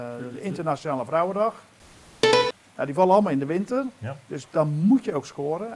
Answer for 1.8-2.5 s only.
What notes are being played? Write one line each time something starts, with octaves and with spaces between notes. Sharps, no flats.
A4
B4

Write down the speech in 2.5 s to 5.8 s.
Ja, die vallen allemaal in de winter. Ja. Dus dan moet je ook scoren.